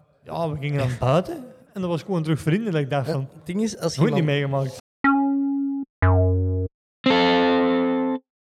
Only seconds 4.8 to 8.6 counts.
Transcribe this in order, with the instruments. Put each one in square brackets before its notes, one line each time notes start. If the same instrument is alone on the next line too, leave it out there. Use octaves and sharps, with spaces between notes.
[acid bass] C#4
F#2
[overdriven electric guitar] C4 A4